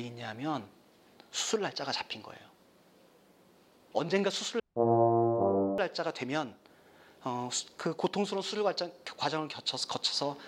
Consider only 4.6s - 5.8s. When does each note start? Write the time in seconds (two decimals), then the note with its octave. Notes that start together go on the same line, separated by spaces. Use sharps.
4.77 A#2
5.39 G2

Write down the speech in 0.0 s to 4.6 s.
있냐면 수술 날짜가 잡힌 거예요. 언젠가 수술